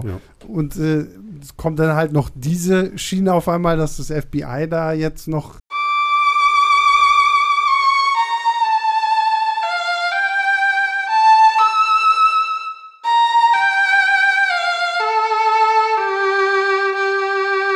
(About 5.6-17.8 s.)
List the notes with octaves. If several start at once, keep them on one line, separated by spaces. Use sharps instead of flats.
D6
C#6
A#5
A5
F5
G5
A5
E6
A#5
G5
F5
A4
G4
G4